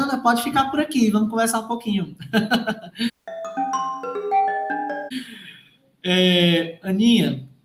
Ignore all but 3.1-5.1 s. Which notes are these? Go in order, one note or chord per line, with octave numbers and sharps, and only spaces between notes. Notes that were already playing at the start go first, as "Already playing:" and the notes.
E5
D#6
C#4
C6
B4
G#4
G5
D#5
D4
D5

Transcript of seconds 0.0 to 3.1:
Ana, pode ficar por aqui, vamos conversar um pouquinho.